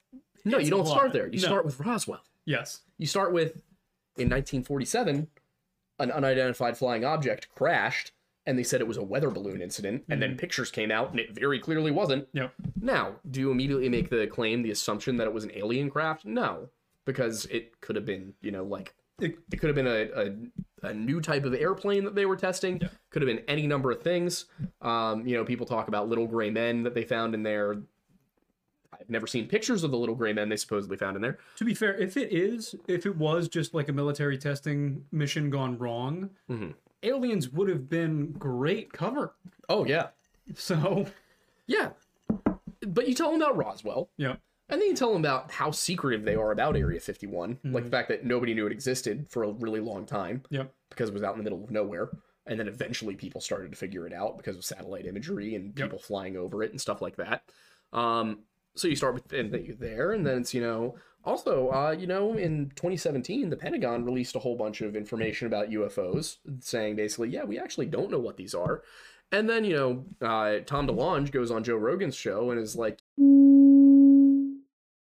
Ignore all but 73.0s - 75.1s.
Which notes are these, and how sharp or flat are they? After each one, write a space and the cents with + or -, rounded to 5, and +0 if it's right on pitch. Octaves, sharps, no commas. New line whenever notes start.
C#4 -5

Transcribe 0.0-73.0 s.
no, it's you don't start there. You No. start with Roswell. Yes. You start with in 1947, an unidentified flying object crashed, and they said it was a weather balloon incident, and Mm-hmm. then pictures came out, and it very clearly wasn't. Yep. Now, do you immediately make the claim, the assumption that it was an alien craft? No, because it could have been, you know, like It- it could have been a, a, a new type of airplane that they were testing. Could have been any number of things. Um, you know, people talk about little gray men that they found in there. I've never seen pictures of the little gray men they supposedly found in there. To be fair, if it is, if it was just like a military testing mission gone wrong, Mm-hmm. aliens would have been great cover. Oh yeah, So, yeah. But you tell them about Roswell, yeah. and then you tell them about how secretive they are about Area 51, like the fact that nobody knew it existed for a really long time. Yep. because it was out in the middle of nowhere. And then eventually people started to figure it out because of satellite imagery and people flying over it and stuff like that. Um, so you start with and then you're there, and then it's you know also uh, you know in 2017 the Pentagon released a whole bunch of information about UFOs, saying basically yeah we actually don't know what these are. And then you know uh, Tom DeLonge goes on Joe Rogan's show and is like